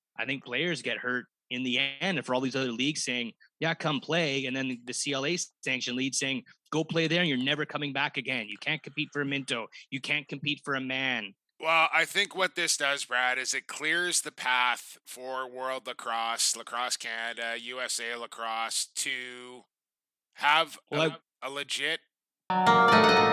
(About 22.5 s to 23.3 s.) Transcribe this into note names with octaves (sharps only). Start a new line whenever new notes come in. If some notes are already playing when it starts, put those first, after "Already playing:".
Already playing: F#3 D5
A#3
A3 D5 D#5
F#5
D#5
A#2